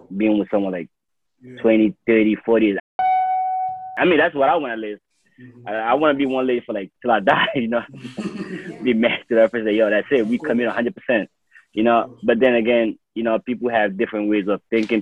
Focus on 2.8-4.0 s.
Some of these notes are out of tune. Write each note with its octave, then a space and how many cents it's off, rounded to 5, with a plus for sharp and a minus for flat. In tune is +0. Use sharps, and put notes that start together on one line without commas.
F#5 +20